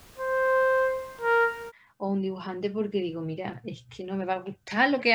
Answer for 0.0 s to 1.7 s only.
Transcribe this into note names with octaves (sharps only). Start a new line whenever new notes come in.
C5
A#4